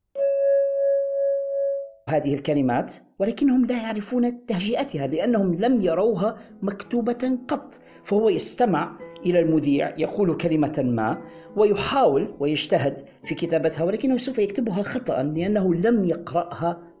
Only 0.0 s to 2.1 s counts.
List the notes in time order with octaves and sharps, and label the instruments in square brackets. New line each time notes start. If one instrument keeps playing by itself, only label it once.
[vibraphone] C#5 E5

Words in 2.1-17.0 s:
هذه الكلمات ولكنهم لا يعرفون تهجئتها لأنهم لم يروها مكتوبة قط فهو يستمع إلى المذيع يقول كلمة ما ويحاول ويجتهد في كتابتها ولكنه سوف يكتبها خطأ لأنه لم يقرأها